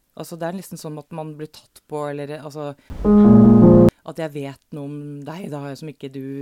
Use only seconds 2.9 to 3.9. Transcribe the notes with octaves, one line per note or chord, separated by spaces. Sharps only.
G#3
A#2
A#2
F3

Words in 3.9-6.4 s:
at jeg vet noe om deg da, som ikke du